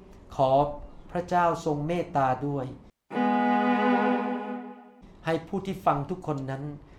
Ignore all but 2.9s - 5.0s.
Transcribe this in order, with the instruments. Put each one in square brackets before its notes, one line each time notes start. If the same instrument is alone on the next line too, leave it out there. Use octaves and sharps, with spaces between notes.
[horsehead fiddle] G#3 B3